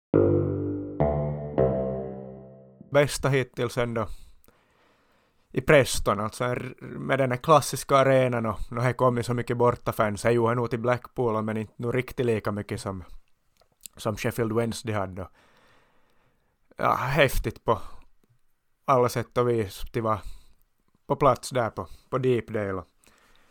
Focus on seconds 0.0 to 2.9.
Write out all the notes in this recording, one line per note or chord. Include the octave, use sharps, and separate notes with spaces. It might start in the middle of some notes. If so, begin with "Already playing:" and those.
G1
D2
C2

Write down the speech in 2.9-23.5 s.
bästa hittills ändå i Preston, alltså med den här klassiska arenan och nu har kommit så mycket bortafans. Jag gjorde nog till Blackpool men inte nog riktigt lika mycket som, som Sheffield Wednesday hade. Ja, häftigt på alla sätt och vis Det var på plats där på, på Deepdale.